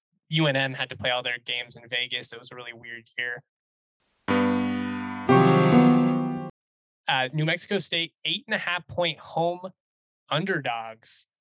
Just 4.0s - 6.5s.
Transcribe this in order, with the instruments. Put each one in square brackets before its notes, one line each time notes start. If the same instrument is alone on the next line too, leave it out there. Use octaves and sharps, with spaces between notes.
[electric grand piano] G2 B3
[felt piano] C3 [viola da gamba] D#3 F3 F#3 [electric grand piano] G4 C5 C#6
[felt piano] B3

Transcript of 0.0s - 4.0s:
UNM had to play all their games in Vegas. It was a really weird year.